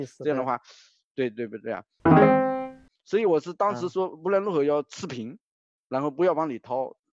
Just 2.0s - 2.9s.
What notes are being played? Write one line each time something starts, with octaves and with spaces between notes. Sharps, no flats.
E3
D#3
G#3
C4